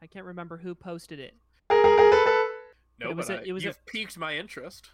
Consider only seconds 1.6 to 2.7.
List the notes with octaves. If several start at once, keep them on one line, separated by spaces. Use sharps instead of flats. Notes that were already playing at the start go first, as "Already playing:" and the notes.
G#4 A#4
G#4 A#4
G#4 A#4
A4 B4
A4 B4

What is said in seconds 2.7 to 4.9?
No, it was but a- I- it was a- you've piqued my interest.